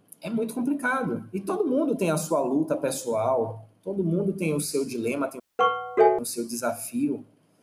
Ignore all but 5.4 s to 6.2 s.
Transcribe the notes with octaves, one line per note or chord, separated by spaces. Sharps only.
B4 F#5 C#6
F#4 A4 C#5 E5 G#5